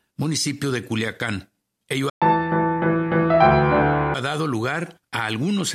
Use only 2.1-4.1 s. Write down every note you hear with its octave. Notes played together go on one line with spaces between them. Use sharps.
E3 A5
E3
E3
E3
E5
D2 G5
D3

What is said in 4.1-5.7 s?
ha dado lugar a algunos